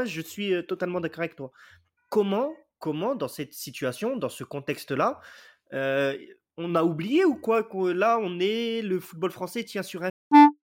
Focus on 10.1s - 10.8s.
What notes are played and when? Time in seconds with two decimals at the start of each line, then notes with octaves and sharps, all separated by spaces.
10.33 D4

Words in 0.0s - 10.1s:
Hein, je suis euh, totalement d'accord avec toi. Comment, comment, dans cette situation, dans ce contexte-là, on a oublié ou quoi que là, on est, le football français tient sur un